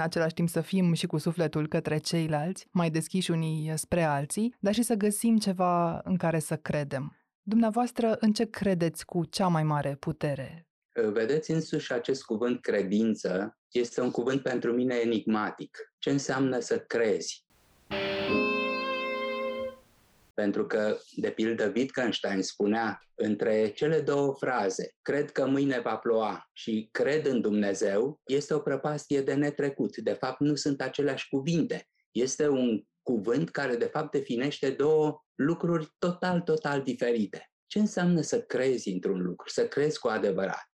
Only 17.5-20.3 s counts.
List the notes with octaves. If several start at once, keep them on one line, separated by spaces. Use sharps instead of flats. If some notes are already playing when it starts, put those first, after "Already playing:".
G#2 G3
A#2 G#3 C4 C5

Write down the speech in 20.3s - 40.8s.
Pentru că, de pildă, Wittgenstein spunea între cele două fraze, cred că mâine va ploua și cred în Dumnezeu, este o prăpastie de netrecut. De fapt, nu sunt aceleași cuvinte. Este un cuvânt care, de fapt, definește două lucruri total, total diferite. Ce înseamnă să crezi într-un lucru, să crezi cu adevărat?